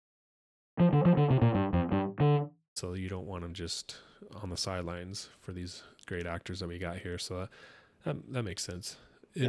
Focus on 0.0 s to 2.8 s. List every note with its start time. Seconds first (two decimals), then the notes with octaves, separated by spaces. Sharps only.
0.80 F3
0.93 D3
1.05 F3
1.17 D3
1.30 C3
1.42 A#2
1.55 G2
1.73 F2
1.92 G2
2.20 D3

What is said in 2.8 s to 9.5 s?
so you don't want them just on the sidelines for these great actors that we got here. So that that, that makes sense. And